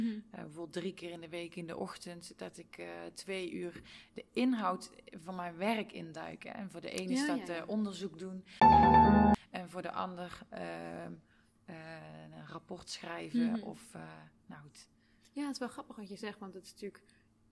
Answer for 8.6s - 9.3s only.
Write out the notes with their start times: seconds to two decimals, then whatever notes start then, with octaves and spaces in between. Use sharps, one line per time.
8.61 D#2 A5
8.72 G#5
8.83 D#2 A5
8.94 A5
9.05 G#3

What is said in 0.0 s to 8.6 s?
bijvoorbeeld drie keer in de week in de ochtend. Dat ik eh, twee uur de inhoud van mijn werk induik. Hè. En voor de ene is Ja, dat ja, ja. onderzoek doen.